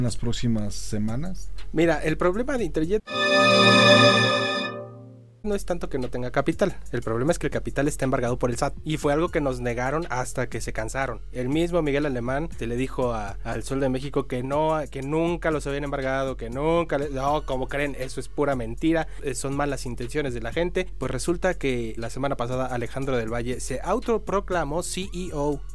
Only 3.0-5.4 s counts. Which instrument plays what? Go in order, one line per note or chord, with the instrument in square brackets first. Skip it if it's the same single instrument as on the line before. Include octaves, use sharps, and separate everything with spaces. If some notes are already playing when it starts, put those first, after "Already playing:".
[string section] A#2 G3 C4 D5 D#6 A6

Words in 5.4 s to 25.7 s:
no es tanto que no tenga capital. El problema es que el capital está embargado por el SAT. Y fue algo que nos negaron hasta que se cansaron. El mismo Miguel Alemán se le dijo al Sol de México que no, que nunca los habían embargado, que nunca. no, como creen, eso es pura mentira. Eh, son malas intenciones de la gente. Pues resulta que la semana pasada Alejandro del Valle se autoproclamó CEO